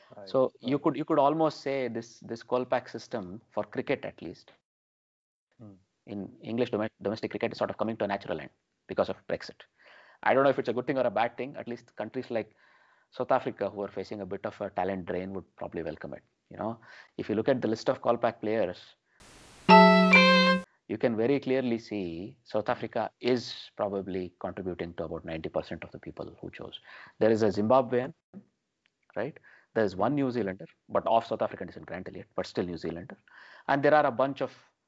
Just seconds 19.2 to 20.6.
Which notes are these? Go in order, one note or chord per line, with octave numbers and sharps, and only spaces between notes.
F#3 G#4 E5 A5
C5 D7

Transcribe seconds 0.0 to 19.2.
right. so you could you could almost say this this Kolpak system for cricket at least hmm. in English domestic cricket is sort of coming to a natural end because of Brexit. I don't know if it's a good thing or a bad thing. At least countries like South Africa, who are facing a bit of a talent drain, would probably welcome it. You know, if you look at the list of Kolpak players,